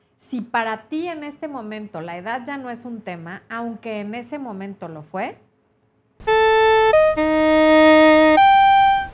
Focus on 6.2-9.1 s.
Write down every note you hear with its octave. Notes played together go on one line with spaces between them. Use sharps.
A4
D#5
D#4
G5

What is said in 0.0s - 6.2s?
Si para ti en este momento la edad ya no es un tema, aunque en ese momento lo fue,